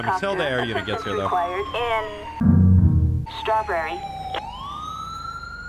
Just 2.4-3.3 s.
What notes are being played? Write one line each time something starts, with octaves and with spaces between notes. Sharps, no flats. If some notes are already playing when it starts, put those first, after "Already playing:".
F#2 D#3 F#3 A#3
E1 D#2 D#3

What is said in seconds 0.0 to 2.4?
him until the air unit gets here, though. In